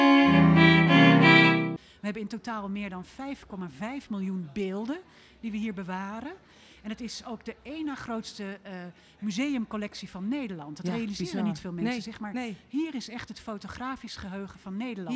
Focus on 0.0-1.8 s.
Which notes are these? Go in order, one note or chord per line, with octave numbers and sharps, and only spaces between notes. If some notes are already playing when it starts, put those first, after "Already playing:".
Already playing: C#4 F4
E2 E3 G3
E4 G4
C3 E3 G3 A#3 C#4 F4
E4 G4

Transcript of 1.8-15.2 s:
We hebben in totaal meer dan 5,5 miljoen beelden die we hier bewaren. En het is ook de ene grootste eh, museumcollectie van Nederland. Dat Ja, realiseren bizar. niet veel mensen Nee, zich. Maar nee. hier is echt het fotografisch geheugen van Nederland.